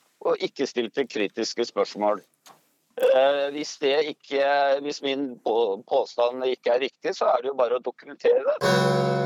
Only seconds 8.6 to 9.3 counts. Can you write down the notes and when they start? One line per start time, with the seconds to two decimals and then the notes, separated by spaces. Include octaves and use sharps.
8.61 C#2 C#3 F#3 B3